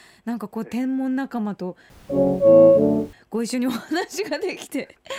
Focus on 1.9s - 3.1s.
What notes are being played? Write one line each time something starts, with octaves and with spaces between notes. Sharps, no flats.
D2 C#3 F#3 C#4 C#5
A2 E3 B3 C#5
F#2 D3 A3 D4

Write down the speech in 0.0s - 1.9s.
なんかこう天文仲間と